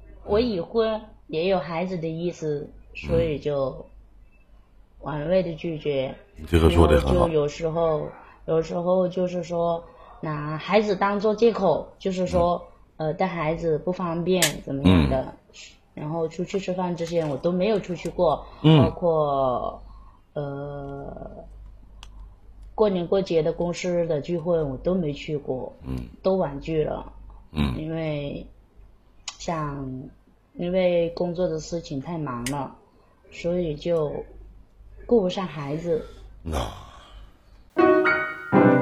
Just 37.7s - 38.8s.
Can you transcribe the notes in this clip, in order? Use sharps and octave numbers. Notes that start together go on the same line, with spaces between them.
D#4 F#4 D#5
D#6 F6 F#6 A#6 C#7
C3 G3 G#3 C4 D4 B4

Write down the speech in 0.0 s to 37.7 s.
我已婚也有孩子的意思，所以就婉锐的拒绝。这个说的很好。就。有时候，有时候就是说拿孩子当做借口，就是说、呃带孩子不方便怎么样的，然后出去吃饭这些我都没有出去过，嗯。包括呃过年过节的公司的聚会我都没去过，嗯。都婉拒了，嗯。因为像因为工作的事情太忙了，所以就顾不上孩子，啊，